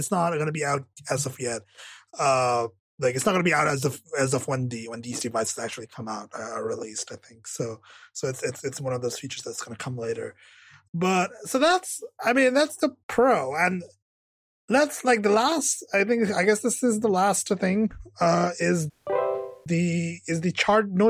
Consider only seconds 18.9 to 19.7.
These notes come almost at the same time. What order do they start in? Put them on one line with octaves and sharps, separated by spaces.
D5 G4 B4 C5 E5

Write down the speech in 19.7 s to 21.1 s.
the is the chart no